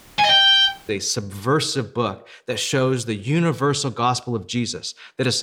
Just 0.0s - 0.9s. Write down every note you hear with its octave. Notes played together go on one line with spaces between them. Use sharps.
G#5
D#5
G5